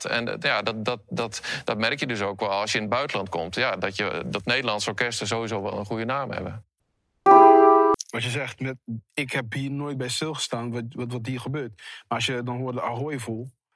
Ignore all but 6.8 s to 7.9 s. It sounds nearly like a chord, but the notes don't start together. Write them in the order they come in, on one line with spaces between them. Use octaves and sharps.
G4 E4 G#4